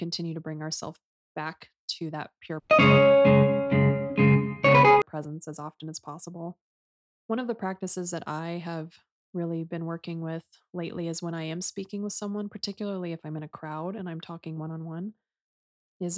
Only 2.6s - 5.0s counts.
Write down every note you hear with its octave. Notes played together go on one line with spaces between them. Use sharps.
D#5
F#2 C#3 G#3 C#4 C#5
F#2 C#3 G#3
F#2 C#3 G#3
F#2 C#3 G#3
C#2 C#3 B3 C#5
B4
G#4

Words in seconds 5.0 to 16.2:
presence as often as possible. One of the practices that I have really been working with lately is when I am speaking with someone, particularly if I'm in a crowd and I'm talking one on one, is